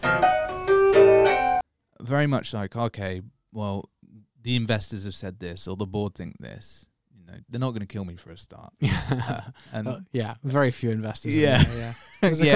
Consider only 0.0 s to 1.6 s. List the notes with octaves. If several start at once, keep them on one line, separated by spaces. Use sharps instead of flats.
B2 D#3 F3
D#4 F#5
F#4
G4
A2 G3 A4 D#5
C4 C#4 F#5 G5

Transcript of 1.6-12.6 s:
very much like, okay, well, the investors have said this or the board think this. Know, they're not going to kill me for a start. Uh, and Uh, yeah, very few investors. Yeah. there, yeah. There's a Yeah.